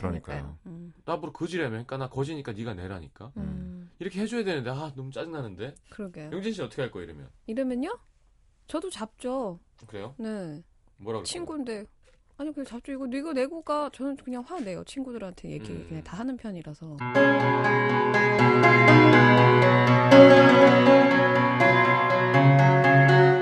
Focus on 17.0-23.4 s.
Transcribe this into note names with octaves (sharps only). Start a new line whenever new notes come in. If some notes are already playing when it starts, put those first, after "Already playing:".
Already playing: B2
G#3 C#4
B2
G#3
B2
G#3
B2
G#3 F4
B2 D#4
G#3 B3
B2
F#3
B2
F#3 C#4
C#4
B2
B3
F#3
B3
B2 C#4
F#3
B2
F#3 F4
B2
F#3
C#3
F#3
C#3
F#3 F#4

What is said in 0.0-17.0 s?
그러니까요. 음. 나보러 거지라며. 그러니까 나 거지니까 네가 내라니까. 음. 이렇게 해줘야 되는데 아 너무 짜증 나는데. 그러게요. 영진 씨 어떻게 할 거예요 이러면? 이러면요? 저도 잡죠. 그래요? 네. 뭐라 그럴 친구인데 아니 그냥 잡죠. 이거 이거 내고 가. 저는 그냥 화내요. 친구들한테 얘기 음. 그냥 다 하는 편이라서.